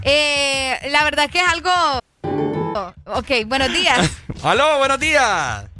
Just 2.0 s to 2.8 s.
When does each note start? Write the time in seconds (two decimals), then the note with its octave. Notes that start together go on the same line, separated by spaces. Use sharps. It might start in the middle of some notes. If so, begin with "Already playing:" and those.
2.24 D2 D3 G4
2.38 A4
2.53 E3 A4